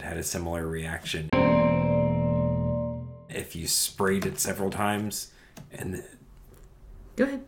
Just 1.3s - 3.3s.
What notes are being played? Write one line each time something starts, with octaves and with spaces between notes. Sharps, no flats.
E1 A#3 C4 D5 C6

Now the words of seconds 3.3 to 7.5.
If you sprayed it several times, and Go ahead.